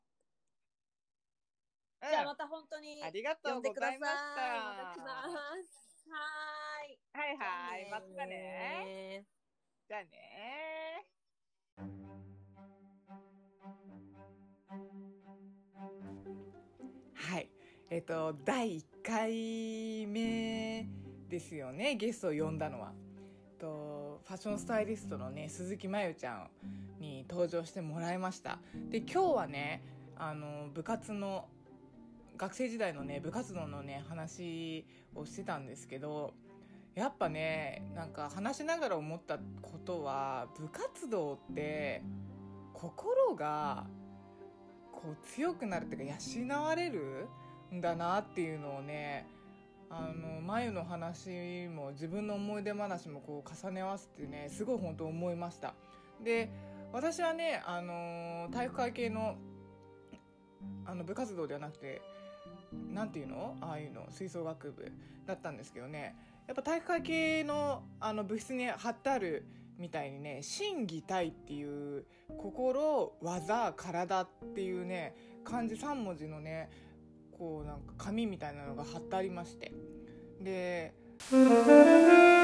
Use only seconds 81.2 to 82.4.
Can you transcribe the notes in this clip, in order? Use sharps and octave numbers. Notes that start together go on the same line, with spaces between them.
C4
C4
A#3
D4
E4
F4